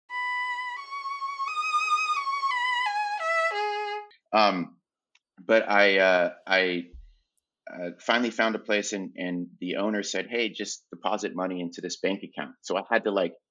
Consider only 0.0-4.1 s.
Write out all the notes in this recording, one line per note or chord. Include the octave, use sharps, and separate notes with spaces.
B5
C#6
D#6
C#6
B5
G#5
E5
G#4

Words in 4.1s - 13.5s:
um, but I uh, I uh, finally found a place, and and the owner said, "Hey, just deposit money into this bank account." So I had to like